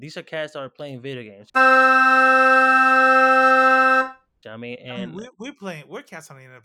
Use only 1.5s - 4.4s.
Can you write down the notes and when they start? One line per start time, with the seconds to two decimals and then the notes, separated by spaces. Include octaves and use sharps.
1.56 C4 C5 E6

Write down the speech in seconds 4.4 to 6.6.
You know I mean, and I mean, we're, we're, playing, we're cats on the internet